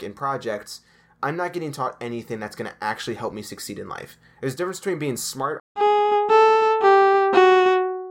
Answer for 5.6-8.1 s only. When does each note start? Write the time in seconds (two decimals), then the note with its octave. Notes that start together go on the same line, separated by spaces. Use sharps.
5.78 G#4
6.30 A4
6.82 G4
7.33 F#4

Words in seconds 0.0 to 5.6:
and projects, I'm not getting taught anything that's going to actually help me succeed in life. There's a difference between being smart